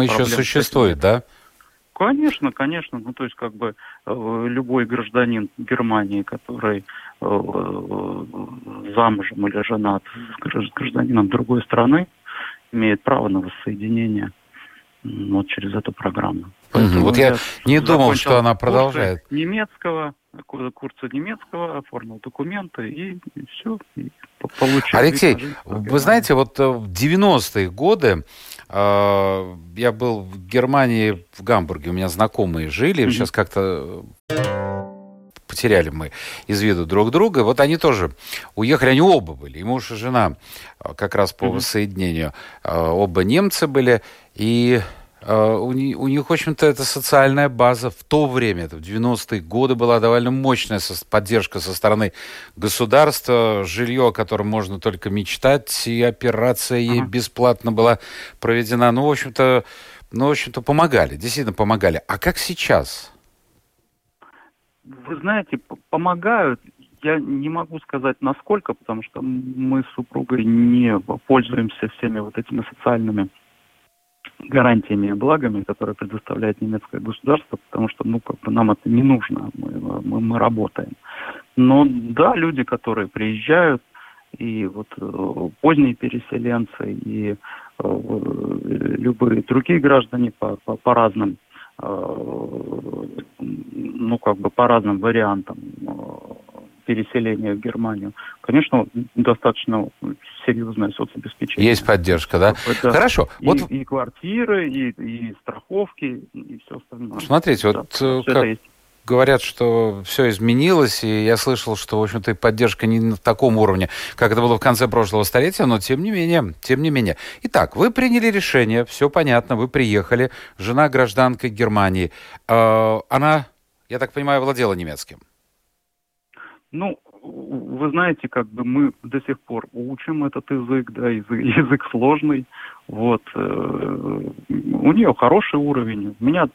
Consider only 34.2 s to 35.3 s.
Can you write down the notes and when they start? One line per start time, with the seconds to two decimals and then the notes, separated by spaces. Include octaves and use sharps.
34.30 D#3
34.37 C3
34.44 G2